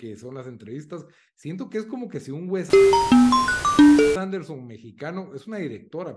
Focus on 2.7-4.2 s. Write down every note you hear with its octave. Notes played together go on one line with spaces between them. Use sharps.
G4
A#5
B3
C6
F#6
D6
D4
A4